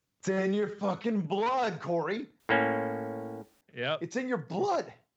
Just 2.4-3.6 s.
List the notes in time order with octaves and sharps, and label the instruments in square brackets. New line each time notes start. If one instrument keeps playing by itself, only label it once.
[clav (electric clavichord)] A2 A#3 C#4